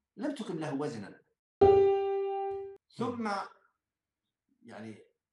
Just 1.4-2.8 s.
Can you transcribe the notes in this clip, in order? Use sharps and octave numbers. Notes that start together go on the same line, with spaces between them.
G4